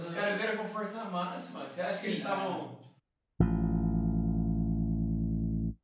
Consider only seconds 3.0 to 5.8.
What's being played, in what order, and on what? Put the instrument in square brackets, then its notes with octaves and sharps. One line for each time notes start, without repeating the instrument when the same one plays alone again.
[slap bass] A1 F3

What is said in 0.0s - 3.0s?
Os né? caras vieram com força máxima. Você acha que eles estavam.